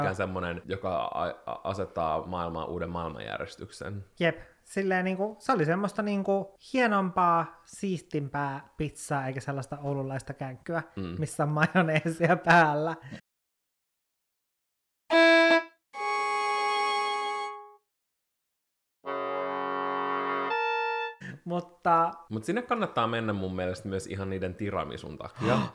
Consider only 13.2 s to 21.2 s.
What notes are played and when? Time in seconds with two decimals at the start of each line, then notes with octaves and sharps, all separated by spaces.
15.11 E4
15.97 G#4 C#6
19.07 F#2 C#3
20.49 A#4 A5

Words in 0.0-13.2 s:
mikään semmoinen, joka a- a- asettaa maailmaan uuden maailmanjärjestyksen. Jep, silleen niinku, se oli semmoista niinku hienompaa, siistimpää pizzaa, eikä sellaista oululaista känkkyä, mm. missä on majoneesia päällä.